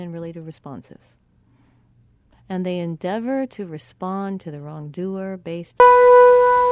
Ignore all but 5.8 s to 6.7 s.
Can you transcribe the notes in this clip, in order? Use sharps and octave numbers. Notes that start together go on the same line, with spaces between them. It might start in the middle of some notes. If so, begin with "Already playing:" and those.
Already playing: B4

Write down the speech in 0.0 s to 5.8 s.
and related responses and they endeavor to respond to the wrongdoer based